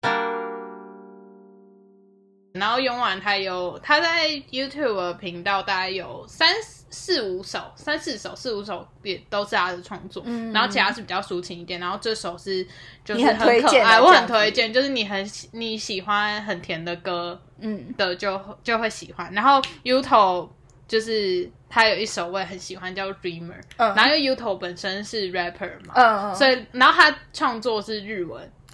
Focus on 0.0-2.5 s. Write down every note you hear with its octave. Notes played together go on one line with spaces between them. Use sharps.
G3 A#3 D4 F#4 A#4